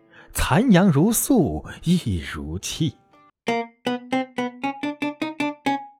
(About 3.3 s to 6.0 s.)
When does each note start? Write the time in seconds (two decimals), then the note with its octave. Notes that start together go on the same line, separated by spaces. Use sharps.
3.48 A#3
3.87 B3
4.13 C4
4.38 B3
4.64 C#4
4.83 D4
5.02 D4
5.22 D#4
5.40 D4
5.66 C#4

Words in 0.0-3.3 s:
残阳如素，亦如泣。